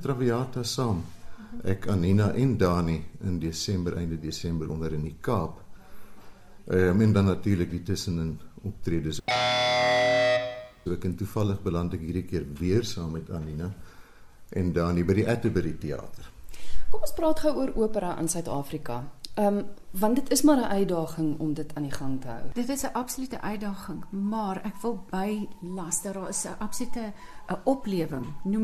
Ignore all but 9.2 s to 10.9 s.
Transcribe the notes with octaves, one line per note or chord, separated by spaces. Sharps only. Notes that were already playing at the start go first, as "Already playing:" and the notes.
D#5 F#5